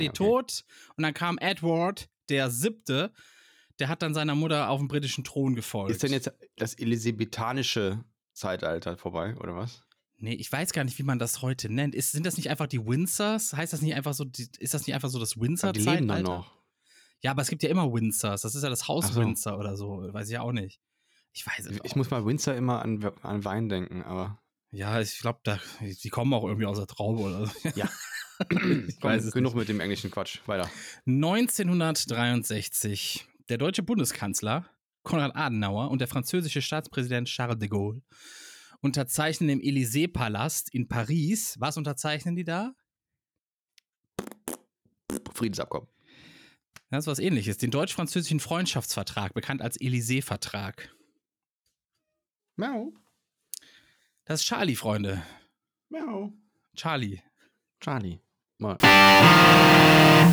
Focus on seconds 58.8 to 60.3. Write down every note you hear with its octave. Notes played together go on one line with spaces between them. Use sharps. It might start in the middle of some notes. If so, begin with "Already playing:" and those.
D4 G4
D#3 F3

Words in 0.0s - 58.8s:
die okay. tot und dann kam Edward, der siebte. Der hat dann seiner Mutter auf den britischen Thron gefolgt. Ist denn jetzt das elisabethanische Zeitalter vorbei, oder was? Nee, ich weiß gar nicht, wie man das heute nennt. Ist, sind das nicht einfach die Windsors? Heißt das nicht einfach so, ist das nicht einfach so das Windsor-Zeitalter? Die leben noch. Ja, aber es gibt ja immer Windsors. Das ist ja das Haus so. Windsor oder so. Weiß ich auch nicht. Ich weiß es Ich muss mal Windsor immer an, an Wein denken, aber. Ja, ich glaube, die kommen auch irgendwie aus der Traube oder so. Ja. ich weiß es Genug nicht. mit dem englischen Quatsch. Weiter. 1963. Der deutsche Bundeskanzler Konrad Adenauer und der französische Staatspräsident Charles de Gaulle unterzeichnen im Élysée-Palast in Paris. Was unterzeichnen die da? Friedensabkommen. Das ist was ähnliches. Den deutsch-französischen Freundschaftsvertrag, bekannt als Élysée-Vertrag. Miau. Das ist Charlie, Freunde. Miau. Charlie. Charlie. Mal,